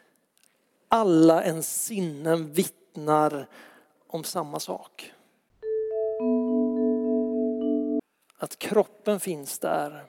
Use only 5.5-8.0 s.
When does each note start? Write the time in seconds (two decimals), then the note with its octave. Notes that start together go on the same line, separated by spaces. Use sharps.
5.63 A4
5.91 E5
6.20 B3
6.48 D4
6.76 A4
7.05 E5
7.33 B3
7.61 D4